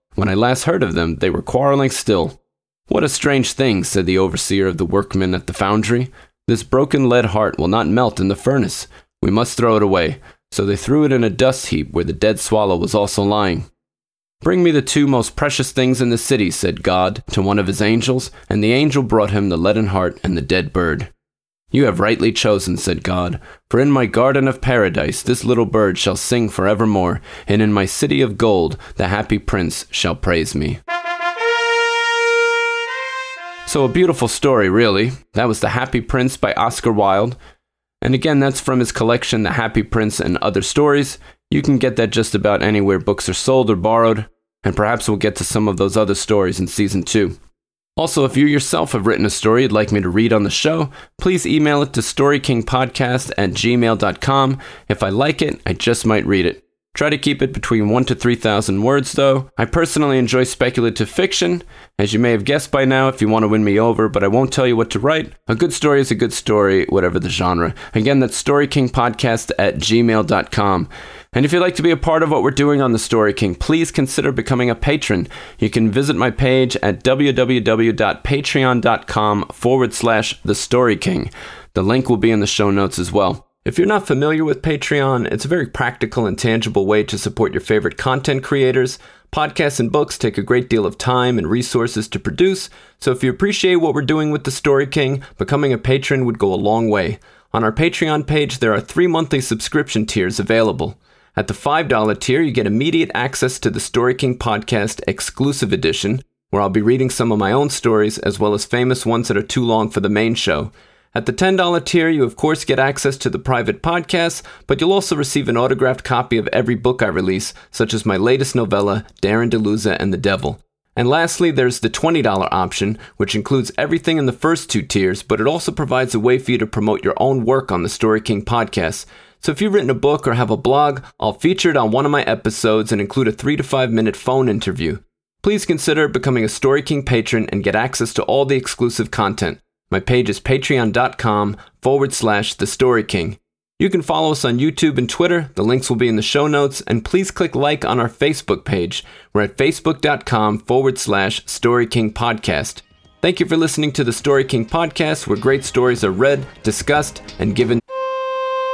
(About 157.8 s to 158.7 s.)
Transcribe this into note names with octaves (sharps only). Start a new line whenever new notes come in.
C5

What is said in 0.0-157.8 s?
When I last heard of them, they were quarreling still. What a strange thing, said the overseer of the workmen at the foundry. This broken lead heart will not melt in the furnace. We must throw it away. So they threw it in a dust heap where the dead swallow was also lying. Bring me the two most precious things in the city, said God to one of his angels, and the angel brought him the leaden heart and the dead bird. You have rightly chosen, said God, for in my garden of paradise this little bird shall sing for evermore, and in my city of gold the happy prince shall praise me. So, a beautiful story, really. That was The Happy Prince by Oscar Wilde. And again, that's from his collection, The Happy Prince and Other Stories. You can get that just about anywhere books are sold or borrowed, and perhaps we'll get to some of those other stories in season two. Also, if you yourself have written a story you'd like me to read on the show, please email it to storykingpodcast at gmail.com. If I like it, I just might read it. Try to keep it between 1 to 3,000 words, though. I personally enjoy speculative fiction, as you may have guessed by now if you want to win me over, but I won't tell you what to write. A good story is a good story, whatever the genre. Again, that's storykingpodcast at gmail.com. And if you'd like to be a part of what we're doing on The Story King, please consider becoming a patron. You can visit my page at www.patreon.com forward slash The Story King. The link will be in the show notes as well. If you're not familiar with Patreon, it's a very practical and tangible way to support your favorite content creators. Podcasts and books take a great deal of time and resources to produce, so if you appreciate what we're doing with The Story King, becoming a patron would go a long way. On our Patreon page, there are three monthly subscription tiers available. At the $5 tier, you get immediate access to the Story King Podcast Exclusive Edition, where I'll be reading some of my own stories as well as famous ones that are too long for the main show. At the $10 tier, you of course get access to the private podcasts, but you'll also receive an autographed copy of every book I release, such as my latest novella, Darren DeLuza and the Devil. And lastly, there's the $20 option, which includes everything in the first two tiers, but it also provides a way for you to promote your own work on the Story King podcast. So if you've written a book or have a blog, I'll feature it on one of my episodes and include a three to five minute phone interview. Please consider becoming a Story King patron and get access to all the exclusive content. My page is patreon.com forward slash the story king. You can follow us on YouTube and Twitter. The links will be in the show notes. And please click like on our Facebook page. We're at facebook.com forward slash Story King Podcast. Thank you for listening to the Story King Podcast, where great stories are read, discussed, and given